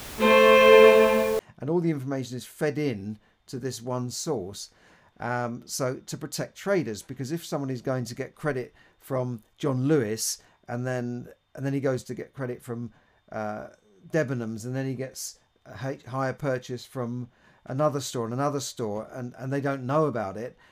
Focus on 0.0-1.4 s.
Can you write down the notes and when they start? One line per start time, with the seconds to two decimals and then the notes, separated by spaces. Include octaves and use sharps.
0.20 A3 C5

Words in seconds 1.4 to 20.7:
and all the information is fed in to this one source. Um, so to protect traders, because if someone is going to get credit from John Lewis and then and then he goes to get credit from uh, Debenhams and then he gets a hire purchase from another store and another store and, and they don't know about it,